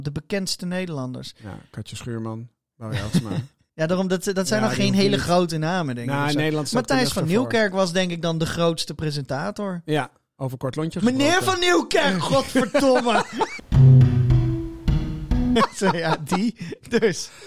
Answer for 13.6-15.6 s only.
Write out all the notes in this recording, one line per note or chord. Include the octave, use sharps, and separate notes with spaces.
C3 B3
B2
E4
D#3
B3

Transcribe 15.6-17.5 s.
Ja, die. Dus.